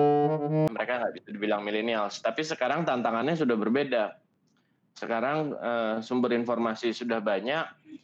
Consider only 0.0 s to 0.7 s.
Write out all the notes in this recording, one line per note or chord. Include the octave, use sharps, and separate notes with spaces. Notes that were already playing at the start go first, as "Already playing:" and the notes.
Already playing: D3
D#3
D3
D#3